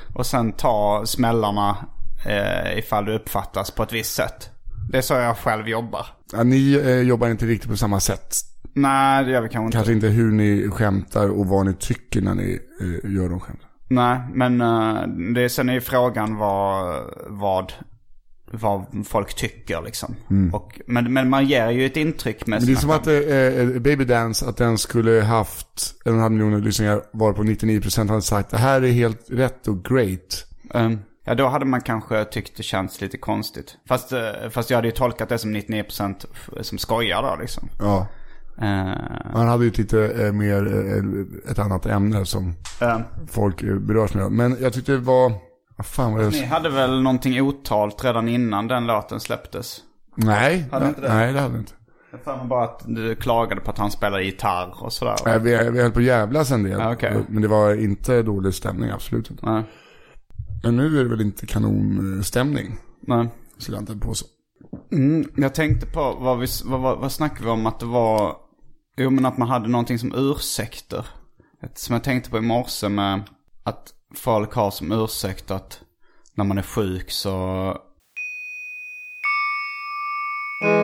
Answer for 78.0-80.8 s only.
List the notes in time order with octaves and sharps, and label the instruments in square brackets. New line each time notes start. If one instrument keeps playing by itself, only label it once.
[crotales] D#7
D6 C#7
[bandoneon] E3 G#3 [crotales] D#7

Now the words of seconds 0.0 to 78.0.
Och sen ta smällarna eh, ifall du uppfattas på ett visst sätt. Det är så jag själv jobbar. Ja, ni jobbar inte riktigt på samma sätt. Nej, det gör vi kanske inte. Kanske inte hur ni skämtar och vad ni tycker när ni eh, gör de skämten. Nej, men uh, det sen är ju frågan vad, vad, vad folk tycker liksom. Och, men, men man ger ju ett intryck med Mm. Men det är som att eh, eh, Baby Dance, att den skulle haft en halv miljon lyssningar, var på 99% hade sagt det här är helt rätt och great. Um, ja, då hade man kanske tyckt det känns lite konstigt. Fast, eh, fast jag hade ju tolkat det som 99% f- som skojar då liksom. Ja. Uh, Man hade ju lite eh, mer eh, ett annat ämne som folk eh, berörs med. Men jag tyckte det var, vad fan var det? ni hade väl någonting otalt redan innan den låten släpptes? Nej, Hade inte det? nej det hade vi inte. Jag för mig bara att du klagade på att han spelade gitarr och sådär. Nej, vi, vi höll på att jävlas en del. Okej. Men det var inte dålig stämning, absolut inte. Nej, Men nu är det väl inte kanonstämning. nej. Skulle jag inte på så. Mm, jag tänkte på, vad, vi, vad, vad, vad snackade vi om att det var? Jo men att man hade någonting som ursäkter. Ett, som jag tänkte på i morse med att folk har som ursäkt att när man är sjuk så